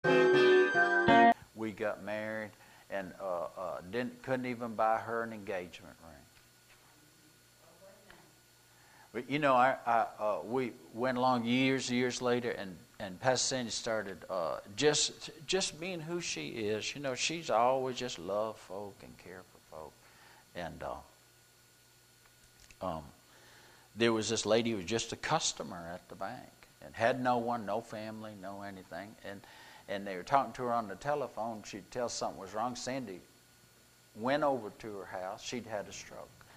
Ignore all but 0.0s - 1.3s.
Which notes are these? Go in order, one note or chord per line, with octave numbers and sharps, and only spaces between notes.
E3 G#3 C4 F#4 G6
G#3 B3 D4
G3 F4
A#3 C#4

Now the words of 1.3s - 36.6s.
we got married, and uh, uh, didn't couldn't even buy her an engagement ring. But you know, I, I uh, we went along years, years later, and and Pastor Sandy started uh, just just being who she is. You know, she's always just loved folk and cared for folk, and um, there was this lady who was just a customer at the bank and had no one, no family, no anything, and and they were talking to her on the telephone. She'd tell something was wrong. Sandy went over to her house. She'd had a stroke